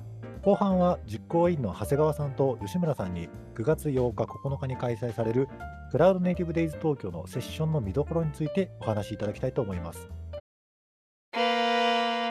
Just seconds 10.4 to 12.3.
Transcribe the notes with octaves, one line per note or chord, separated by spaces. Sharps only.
A#3 B4